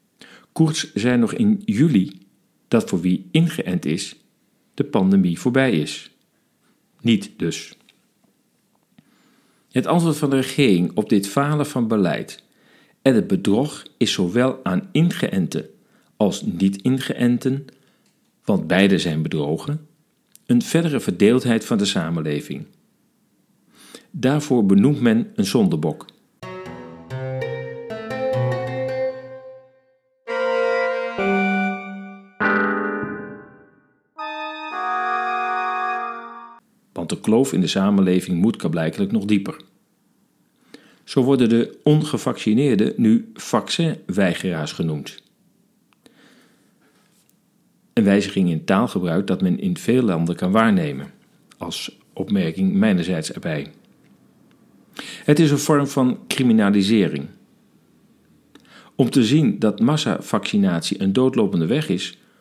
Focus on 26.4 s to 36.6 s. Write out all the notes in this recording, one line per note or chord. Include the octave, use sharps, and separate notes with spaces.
F#3
E2
C3
A#4
A3
C4
B2
F#4
C4
C4
A#3 A#4 C5 B5
G3 F#5 D6
G#3 A3 B3 D4 G4
D#4 A5 D#6
A#3 F#4 G#4 D6